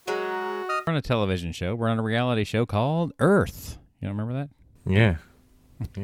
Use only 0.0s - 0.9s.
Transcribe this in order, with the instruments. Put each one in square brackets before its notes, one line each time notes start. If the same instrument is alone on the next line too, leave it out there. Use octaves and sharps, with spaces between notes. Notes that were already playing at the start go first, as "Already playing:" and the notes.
[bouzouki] F#3 G#3 A#4 [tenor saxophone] F#4
[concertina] D#5 D#6 F6